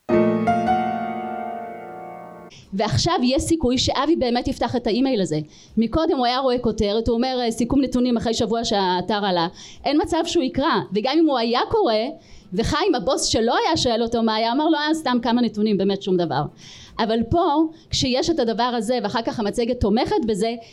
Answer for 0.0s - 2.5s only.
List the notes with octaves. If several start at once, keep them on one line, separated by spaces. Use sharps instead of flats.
A#2 F3 A3 D#5
F5
F#5